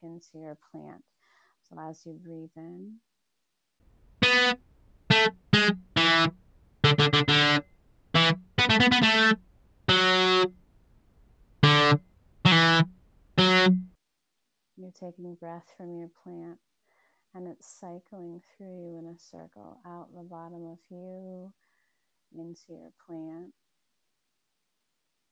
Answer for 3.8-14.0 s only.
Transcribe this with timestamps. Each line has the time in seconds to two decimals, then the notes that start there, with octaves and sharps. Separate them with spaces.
4.23 B3
5.11 A3
5.53 G#3
5.97 E3
6.85 D3
7.00 D3
7.14 D3
7.29 D3
8.15 E3
8.59 B3
8.70 A3
8.80 B3
8.92 B3
9.03 A3
9.89 F#3
11.64 D3
12.45 F#3
12.51 E3
13.38 F#3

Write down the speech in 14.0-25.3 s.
you're taking breath from your plant and it's cycling through you in a circle out the bottom of you into your plant.